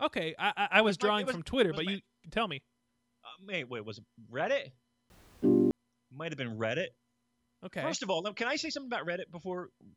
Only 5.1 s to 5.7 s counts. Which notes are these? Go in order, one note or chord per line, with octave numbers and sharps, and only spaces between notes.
B2 G3 D4 F4